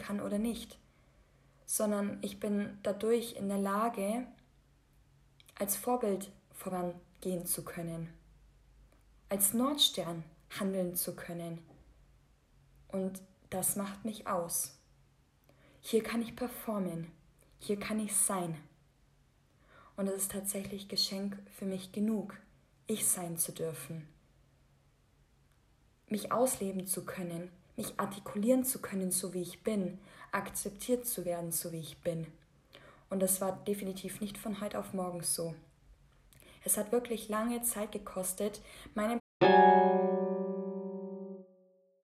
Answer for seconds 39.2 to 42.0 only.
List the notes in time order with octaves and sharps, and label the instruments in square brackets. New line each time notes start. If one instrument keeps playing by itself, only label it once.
[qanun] F#3 G3 G#5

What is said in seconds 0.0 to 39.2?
kann oder nicht, sondern ich bin dadurch in der Lage, als Vorbild vorangehen zu können, als Nordstern handeln zu können. Und das macht mich aus. Hier kann ich performen, hier kann ich sein. Und es ist tatsächlich Geschenk für mich genug, ich sein zu dürfen. Mich ausleben zu können, mich artikulieren zu können, so wie ich bin, akzeptiert zu werden, so wie ich bin. Und das war definitiv nicht von heute auf morgen so. Es hat wirklich lange Zeit gekostet, meinen